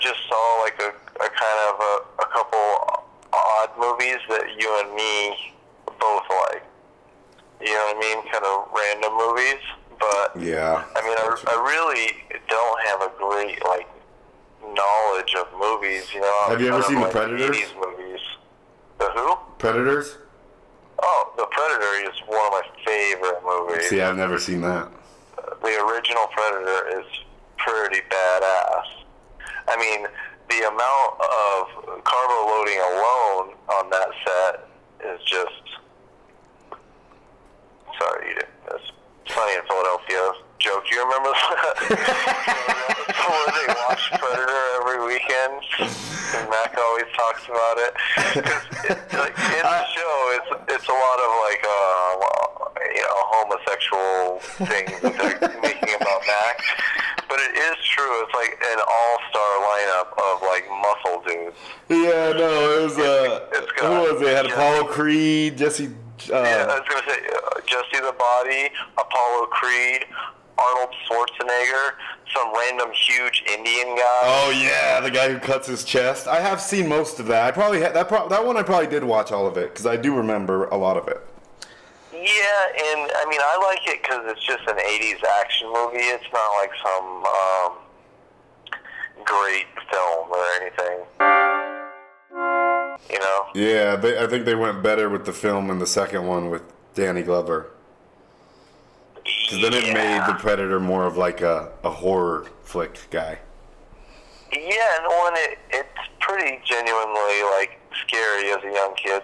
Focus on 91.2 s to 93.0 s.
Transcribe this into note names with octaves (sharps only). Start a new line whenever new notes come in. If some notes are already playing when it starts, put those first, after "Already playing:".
Already playing: D4 G4 C#5 F5
C#4 F4 C#5 F5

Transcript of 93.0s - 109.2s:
you know. Yeah, they, I think they went better with the film in the second one with Danny Glover because then it made the Predator more of like a, a horror flick guy. Yeah, and when it it's pretty genuinely like scary as a young kid.